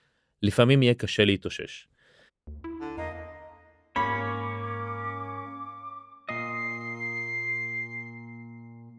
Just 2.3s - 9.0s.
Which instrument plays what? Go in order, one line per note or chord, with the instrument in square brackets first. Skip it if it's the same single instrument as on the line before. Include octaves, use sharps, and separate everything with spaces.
[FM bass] D2
E4
[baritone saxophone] D3
[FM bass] E2 [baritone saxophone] A#3 [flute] D#5
[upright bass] G#2 [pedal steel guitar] A#3 C#4 C#5 [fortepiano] B5 [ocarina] D6
[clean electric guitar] A#2 D#5 [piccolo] C7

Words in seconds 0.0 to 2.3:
לפעמים יהיה קשה להתאושש.